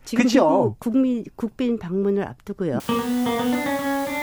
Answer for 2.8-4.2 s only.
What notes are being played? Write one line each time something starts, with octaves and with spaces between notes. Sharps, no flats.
A#3
B3
A#3
B3
D4
C#4
C#4
D4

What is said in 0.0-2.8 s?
그렇죠. 국민 국빈 방문을 앞두고요.